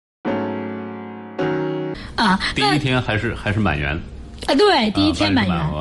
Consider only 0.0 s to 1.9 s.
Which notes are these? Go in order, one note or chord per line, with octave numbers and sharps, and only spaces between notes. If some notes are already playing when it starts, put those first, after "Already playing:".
G#2 F#3 A3 C#4
D#3 F#3 C#4 F#4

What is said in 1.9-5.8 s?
啊，第一天还是还是满员，啊，对，第一天满员。